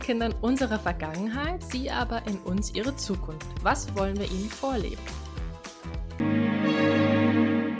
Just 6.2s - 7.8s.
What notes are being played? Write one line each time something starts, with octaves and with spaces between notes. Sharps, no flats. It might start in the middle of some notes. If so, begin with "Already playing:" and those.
Already playing: G#2 D#3 A#3 C#4
C#5